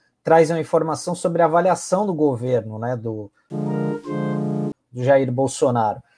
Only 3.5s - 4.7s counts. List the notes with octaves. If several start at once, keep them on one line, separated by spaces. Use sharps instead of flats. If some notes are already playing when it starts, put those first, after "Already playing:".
Already playing: D3 F3 G#3
A#4
D3 F3 G#3 C5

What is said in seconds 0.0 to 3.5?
traz uma informação sobre a avaliação do governo, né, do,